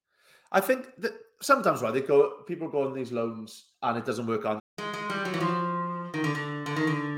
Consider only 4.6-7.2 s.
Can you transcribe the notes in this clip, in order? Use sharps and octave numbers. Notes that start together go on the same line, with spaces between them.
G#3
G#3
G3
F#3
E3
F3
D#3
D3
D3
D3
D#3
D3